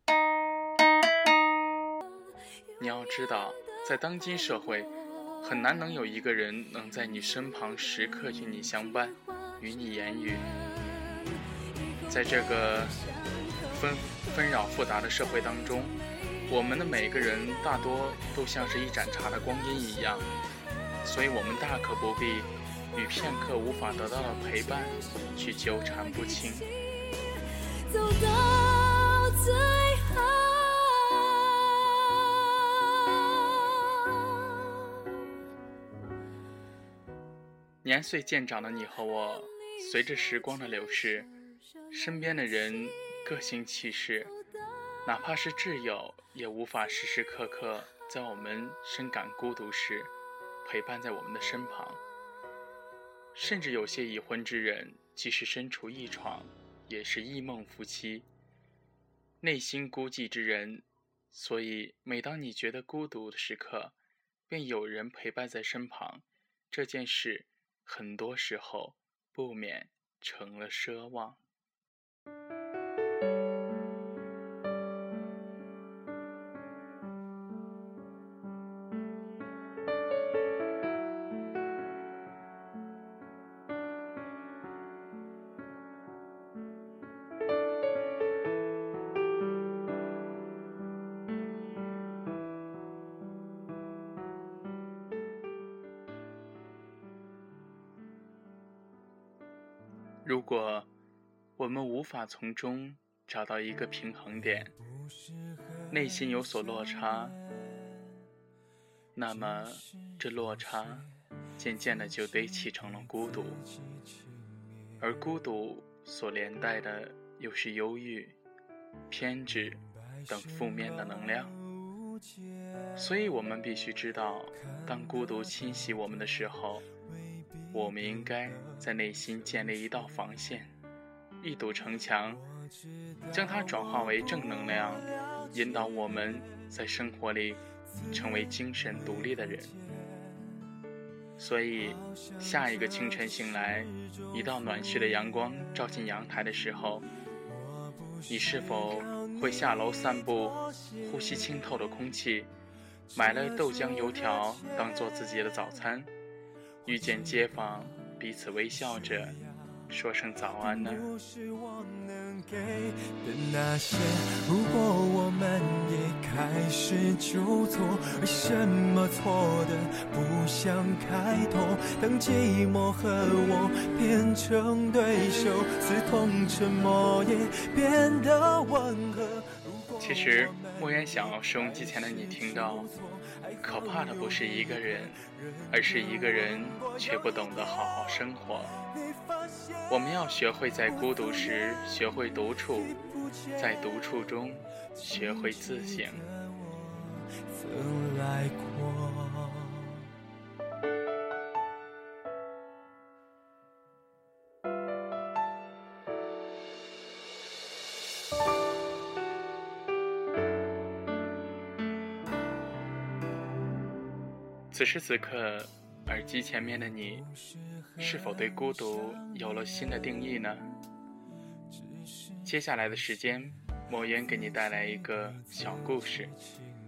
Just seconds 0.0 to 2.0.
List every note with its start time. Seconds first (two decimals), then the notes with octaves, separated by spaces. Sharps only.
0.08 D#4
0.79 D#4
1.03 E4
1.26 D#4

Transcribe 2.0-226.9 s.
你要知道，在当今社会，很难能有一个人能在你身旁时刻与你相伴，与你言语。在这个纷纷扰复杂的社会当中。我们的每个人大多都像是一盏茶的光阴一样，所以我们大可不必与片刻无法得到的陪伴去纠缠不清。走到最后，年岁渐长的你和我，随着时光的流逝，身边的人各行其事。哪怕是挚友，也无法时时刻刻在我们深感孤独时陪伴在我们的身旁。甚至有些已婚之人，即使身处一床，也是异梦夫妻。内心孤寂之人，所以每当你觉得孤独的时刻，便有人陪伴在身旁。这件事，很多时候不免成了奢望。如果我们无法从中找到一个平衡点，内心有所落差，那么这落差渐渐的就堆砌成了孤独，而孤独所连带的又是忧郁、偏执等负面的能量。所以，我们必须知道，当孤独侵袭我们的时候，我们应该在内心建立一道防线，一堵城墙，将它转化为正能量，引导我们在生活里成为精神独立的人。所以，下一个清晨醒来，一道暖煦的阳光照进阳台的时候，你是否？会下楼散步，呼吸清透的空气，买了豆浆油条当做自己的早餐，遇见街坊，彼此微笑着。说声早安呢。我是我能给的那些如果我们也开始就错，为什么错的不想开拓？当寂寞和我变成对手，刺痛沉默也变得温和。其实，莫言想要收音机前的你听到，可怕的不是一个人，而是一个人却不懂得好好生活。我们要学会在孤独时学会独处，在独处中学会自省。此时此刻，耳机前面的你。是否对孤独有了新的定义呢？接下来的时间，墨渊给你带来一个小故事，